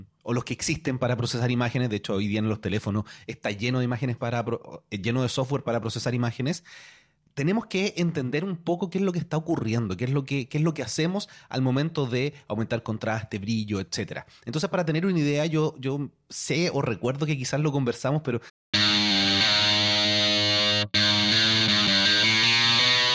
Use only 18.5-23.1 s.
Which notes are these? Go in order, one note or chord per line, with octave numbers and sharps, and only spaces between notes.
G#2
G2
A2
G#2
G#2
A2
G#2
G2
G#2
A2
A#2
B2